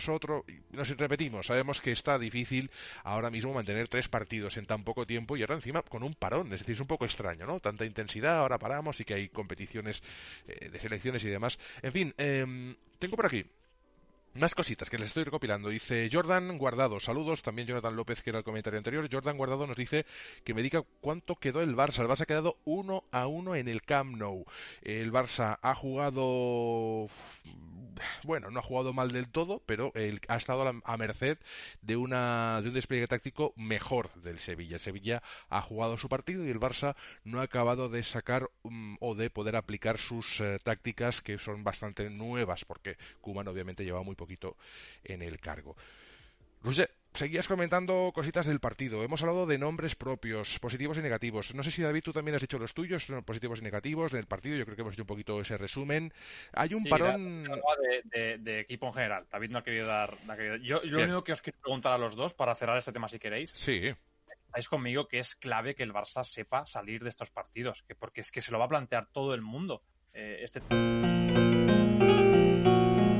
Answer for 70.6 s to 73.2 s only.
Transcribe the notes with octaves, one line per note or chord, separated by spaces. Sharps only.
A#2 C5
F3
B4
A#2 C5
B4
G#3 C5
A#2 G4
G#4
G4
F3
A#2 F#4
G#3